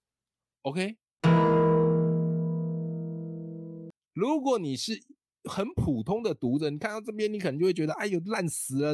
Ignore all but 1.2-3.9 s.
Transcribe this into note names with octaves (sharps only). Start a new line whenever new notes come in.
E3 G#3 A#3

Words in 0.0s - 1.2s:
OK，